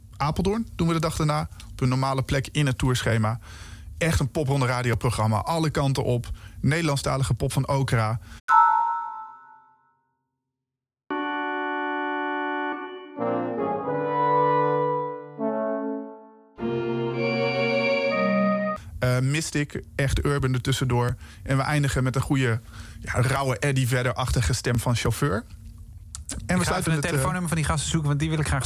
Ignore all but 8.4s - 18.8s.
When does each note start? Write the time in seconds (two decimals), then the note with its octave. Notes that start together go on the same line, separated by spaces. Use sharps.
8.48 A5 A#5 C6 E6 F#6
11.11 D4 F#4
13.18 A#2 F3 A#3 C4 D4
13.56 A1 G2 C#4 G#4
13.86 D3 B4
15.38 A3 C#4
16.59 C3 A#3 F4
17.17 F#4 C#5 D7
18.11 G3 D#5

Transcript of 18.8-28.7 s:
Eh, Mystic, echt urban ertussendoor. En we eindigen met een goede, ja, rauwe Eddie Vedder-achtige stem van chauffeur. En we sluiten het eh, telefoonnummer van die gasten zoeken, want die wil ik graag